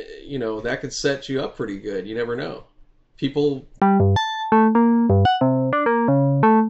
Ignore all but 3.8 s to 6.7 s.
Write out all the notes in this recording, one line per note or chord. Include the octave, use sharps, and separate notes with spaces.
G3
G2
A5
A3
A#3
G2
F#5
C3
D4
A#3
C#3
A3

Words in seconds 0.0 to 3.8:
you know that could set you up pretty good. You never know. People